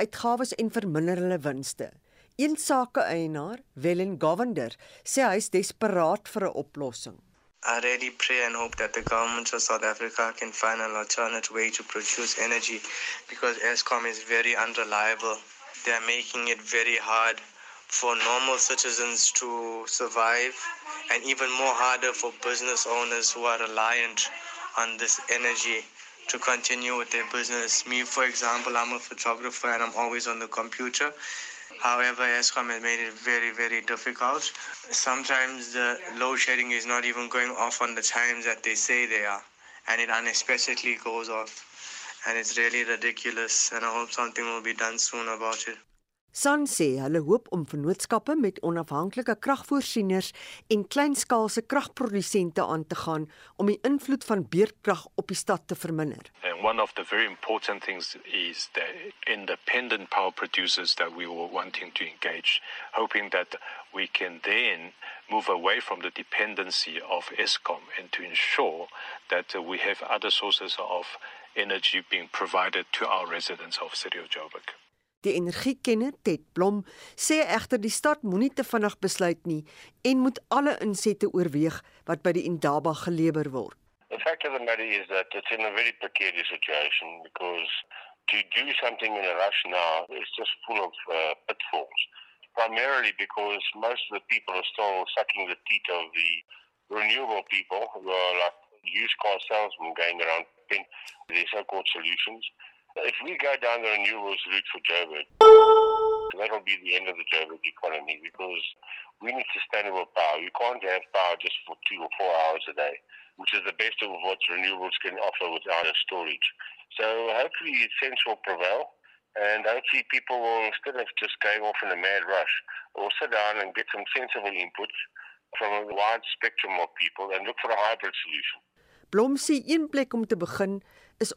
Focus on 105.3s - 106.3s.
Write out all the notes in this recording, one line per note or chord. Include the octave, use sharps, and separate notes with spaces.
A4